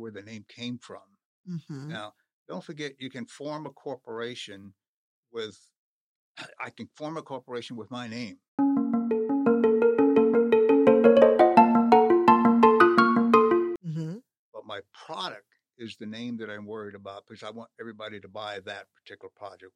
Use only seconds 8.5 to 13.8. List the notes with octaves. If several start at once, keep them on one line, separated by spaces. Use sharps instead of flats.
C#4
A#3
A#3
A4
C#4
A#3 A#4
A#3 A4
A4 A#4
C#4 A4
A#3 A4
A#3 A#4
A4
C#4 A4
A#3 A4 C5
A#3 A#4 C#5
C#5
A4 C5 D#5
F4 D#5 F#5
A#3 F5 A5
A#3
A4 F#5 A#5
F4
A#3 A5 C6
A#3
A4 A5 C6
F4 D#6 F#6
A#3 C#6 F6
A#3
A4 C6 D#6
F4